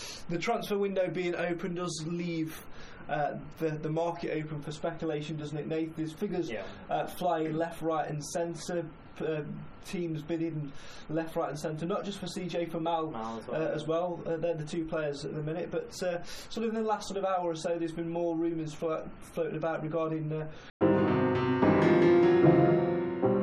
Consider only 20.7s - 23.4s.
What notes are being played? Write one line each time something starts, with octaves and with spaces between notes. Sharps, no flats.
G#2 D#3 G3 C4 E4
B2
C3
C3
G2 D#3 E3 G#3 C4
F3
F3
F#3
C#3 E3 G#3 C4 F4
B2 G3 C4